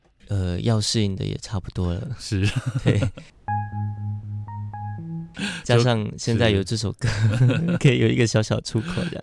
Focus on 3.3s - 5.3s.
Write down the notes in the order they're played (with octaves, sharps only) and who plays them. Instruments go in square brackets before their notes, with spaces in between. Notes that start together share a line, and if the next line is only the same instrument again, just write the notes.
[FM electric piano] G#2 G#5
G#2
G#2
G#2
G#2 A#5
G#2 G#5
E3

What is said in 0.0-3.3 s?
呃，要适应的也差不多了，是对，